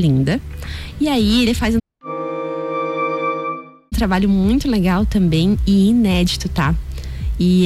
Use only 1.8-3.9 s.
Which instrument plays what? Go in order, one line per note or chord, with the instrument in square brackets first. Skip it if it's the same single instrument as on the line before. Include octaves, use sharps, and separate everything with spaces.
[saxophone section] D#3 E3 C4 [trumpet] D6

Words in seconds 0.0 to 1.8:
linda. E aí ele faz um